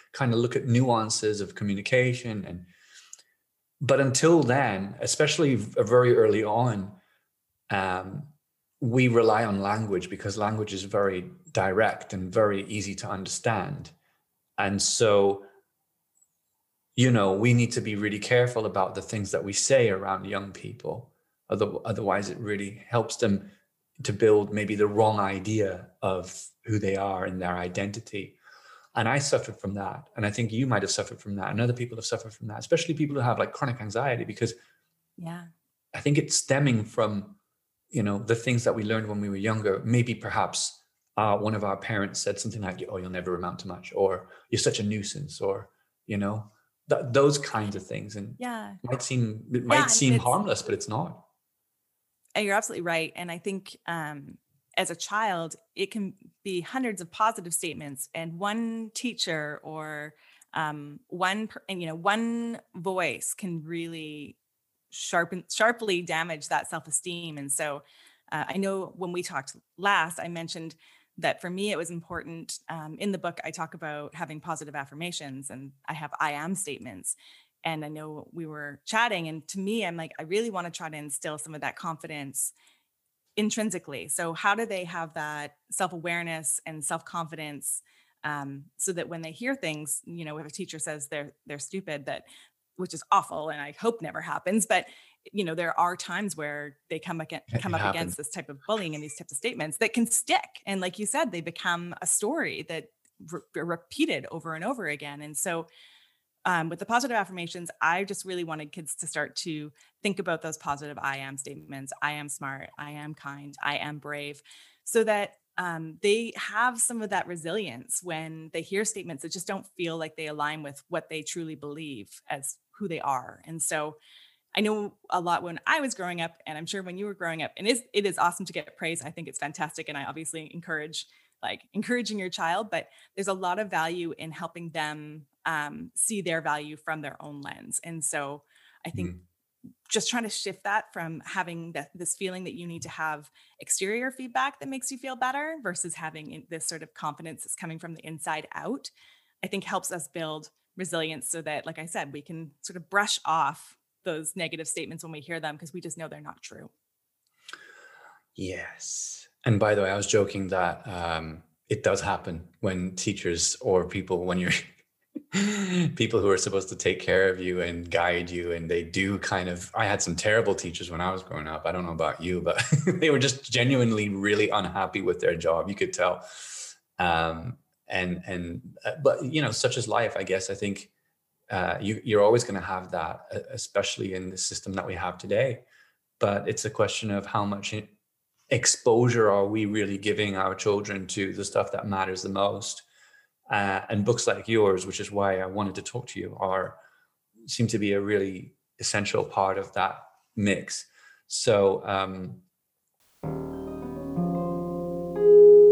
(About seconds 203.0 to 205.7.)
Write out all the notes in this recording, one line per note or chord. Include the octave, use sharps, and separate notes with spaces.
D#1
G6
D#5
B3
C#4
F3
C5
G#4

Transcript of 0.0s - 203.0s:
kind of look at nuances of communication and but until then especially very early on um, we rely on language because language is very direct and very easy to understand. And so, you know, we need to be really careful about the things that we say around young people. Otherwise, it really helps them to build maybe the wrong idea of who they are and their identity. And I suffered from that. And I think you might have suffered from that. And other people have suffered from that, especially people who have like chronic anxiety, because yeah, I think it's stemming from you know the things that we learned when we were younger maybe perhaps uh, one of our parents said something like oh you'll never amount to much or you're such a nuisance or you know th- those kinds of things. And yeah. it might seem it might yeah, seem harmless but it's not. And you're absolutely right. And i think um, as a child it can be hundreds of positive statements and one teacher or um, one and you know one voice can really sharpen sharply damage that self-esteem. And so uh, i know when we talked last i mentioned that for me it was important um, in the book i talk about having positive affirmations and i have i am statements. And i know we were chatting and to me i'm like i really want to try to instill some of that confidence intrinsically. So how do they have that self-awareness and self-confidence um, so that when they hear things you know if a teacher says they're they're stupid that which is awful and I hope never happens. But you know, there are times where they come against come up against this type of bullying and these types of statements that can stick. And like you said, they become a story that re- repeated over and over again. And so um, with the positive affirmations, I just really wanted kids to start to think about those positive I am statements. I am smart. I am kind. I am brave. So that um, they have some of that resilience when they hear statements that just don't feel like they align with what they truly believe as who they are. And so I know a lot when I was growing up, and I'm sure when you were growing up, and it is, it is awesome to get praise. I think it's fantastic. And I obviously encourage like encouraging your child, but there's a lot of value in helping them um, see their value from their own lens. And so I think mm. just trying to shift that from having that, this feeling that you need to have exterior feedback that makes you feel better versus having this sort of confidence that's coming from the inside out, I think helps us build resilience so that, like I said, we can sort of brush off those negative statements when we hear them because we just know they're not true. Yes. And by the way, I was joking that um, it does happen when teachers or people, when you're people who are supposed to take care of you and guide you, and they do kind of. I had some terrible teachers when I was growing up. I don't know about you, but they were just genuinely really unhappy with their job. You could tell. Um, and and uh, but you know, such as life, I guess. I think uh, you, you're always going to have that, especially in the system that we have today. But it's a question of how much exposure are we really giving our children to the stuff that matters the most? Uh, and books like yours, which is why I wanted to talk to you, are seem to be a really essential part of that mix. So, um,